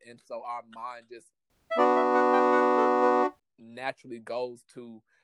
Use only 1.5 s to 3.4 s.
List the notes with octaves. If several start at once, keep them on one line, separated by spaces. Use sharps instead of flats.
E5
B3 D4 F#4 D5
E5
F#5
G5
F#5
A4
B4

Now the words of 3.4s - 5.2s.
naturally goes to